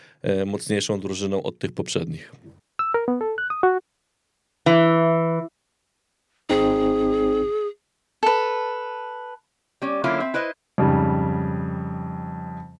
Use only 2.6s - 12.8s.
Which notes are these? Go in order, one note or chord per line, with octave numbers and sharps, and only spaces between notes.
E6
A#4
B3
A4
F#6
D#6
F#4
E3
G#1 C4 D#4 G#4
A4 B4
G3 C#4
D3 F#3 A#3 C#4 E4 F4
C4 E5
E4 B4 C5 D#5
F2 G#2 C#3 G3